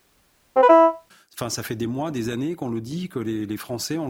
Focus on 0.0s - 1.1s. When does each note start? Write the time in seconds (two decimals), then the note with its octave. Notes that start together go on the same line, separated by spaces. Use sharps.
0.56 C4
0.63 B4
0.69 E4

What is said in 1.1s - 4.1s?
enfin, ça fait des mois, des années qu'on le dit que les, les Français ont